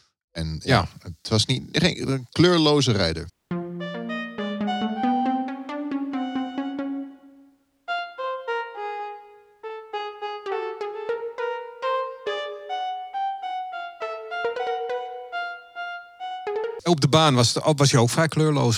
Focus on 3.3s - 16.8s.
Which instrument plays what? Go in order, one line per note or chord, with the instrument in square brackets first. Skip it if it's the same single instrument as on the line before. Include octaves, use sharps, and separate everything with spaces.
[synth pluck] F3
[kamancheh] D5
[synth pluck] A#3
[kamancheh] D#5
[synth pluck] G#3 [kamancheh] D5
[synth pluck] G#3
[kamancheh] F#5
[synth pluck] A3
[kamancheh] G5
[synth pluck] B3
C4
C#4
D4
C#4
[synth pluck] C4 [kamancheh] F#5
[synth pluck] C4
C#4
C#4
[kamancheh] F5
C5
A#4
G#4
A4
G#4
G#4
[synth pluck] G4
[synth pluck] F#4 [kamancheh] A4
[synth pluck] G#4
[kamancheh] A4
[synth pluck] A#4
[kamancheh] A#4 [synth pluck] B4
[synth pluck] A#4 [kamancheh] C5
[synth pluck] G#4 [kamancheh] D5
[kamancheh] F#5
G5
F#5
F5
[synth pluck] A4 [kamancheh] E5
[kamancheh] F5
[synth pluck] A#4
[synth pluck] B4 [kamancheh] F#5
[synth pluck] A#4
[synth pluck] B4 [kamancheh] F#5
[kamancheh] F5
F5
F#5
[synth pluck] G#4
A4
A#4